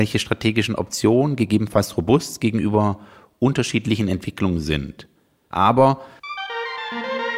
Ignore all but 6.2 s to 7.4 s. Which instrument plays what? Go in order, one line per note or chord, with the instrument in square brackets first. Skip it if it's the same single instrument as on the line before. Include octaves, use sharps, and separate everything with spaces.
[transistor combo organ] D6
G5
A#4
C6
A5
A#3
C5
A#4